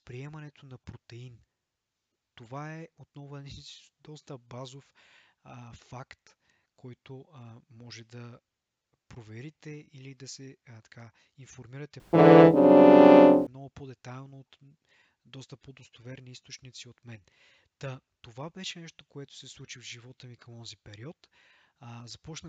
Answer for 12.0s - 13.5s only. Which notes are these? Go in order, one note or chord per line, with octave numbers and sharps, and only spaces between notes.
G#2 D3 E3
C#3 F#3 G3 C4 D4